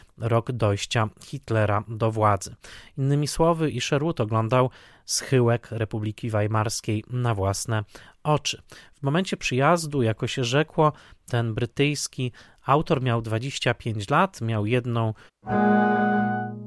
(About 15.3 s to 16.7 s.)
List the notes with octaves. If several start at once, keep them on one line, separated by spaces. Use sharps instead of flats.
A#2 G#3 F#5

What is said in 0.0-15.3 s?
rok dojścia Hitlera do władzy. Innymi słowy, Isherwood oglądał schyłek Republiki Weimarskiej na własne oczy. W momencie przyjazdu, jako się rzekło, ten brytyjski autor miał 25 lat, miał jedną